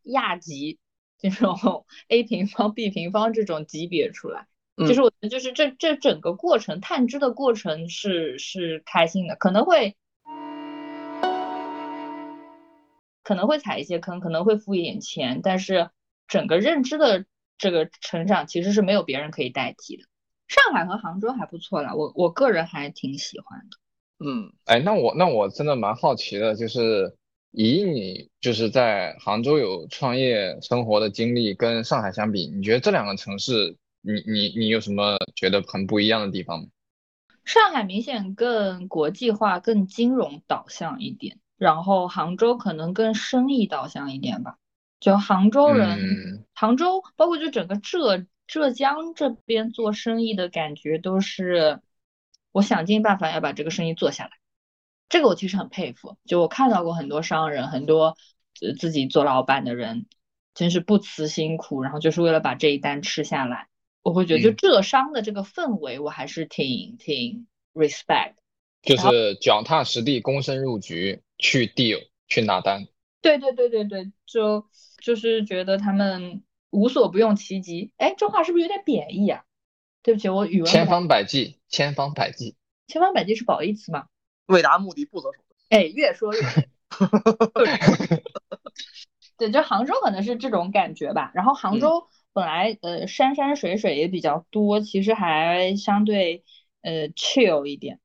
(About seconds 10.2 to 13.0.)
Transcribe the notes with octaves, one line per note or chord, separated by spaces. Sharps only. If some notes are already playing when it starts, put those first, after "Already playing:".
D3 E4 A#5
F#4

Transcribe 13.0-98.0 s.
可能会踩一些坑，可能会付一点钱，但是整个认知的这个成长其实是没有别人可以代替的。上海和杭州还不错啦，我我个人还挺喜欢的。嗯，哎，那我那我真的蛮好奇的，就是。以你就是在杭州有创业生活的经历，跟上海相比，你觉得这两个城市，你你你有什么觉得很不一样的地方吗？上海明显更国际化、更金融导向一点，然后杭州可能更生意导向一点吧。就杭州人，杭州包括就整个浙浙江这边做生意的感觉都是，我想尽办法要把这个生意做下来。这个我其实很佩服，就我看到过很多商人，很多呃自己做老板的人，真是不辞辛苦，然后就是为了把这一单吃下来。我会觉得，就浙商的这个氛围，我还是挺挺 respect，就是脚踏实地、躬身入局去 deal 去拿单。对对对对对，就就是觉得他们无所不用其极。哎，这话是不是有点贬义啊？对不起，我语文千方百计，千方百计，千方百计是褒义词吗？为达目的不择手段。哎，越说越对， 就杭州可能是这种感觉吧。然后杭州本来呃山山水水也比较多，其实还相对 呃 chill 一点。